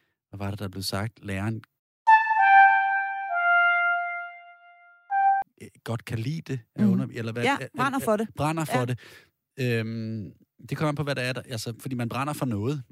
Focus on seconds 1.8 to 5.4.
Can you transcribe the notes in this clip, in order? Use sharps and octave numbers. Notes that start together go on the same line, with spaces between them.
A5
G5
F5
G5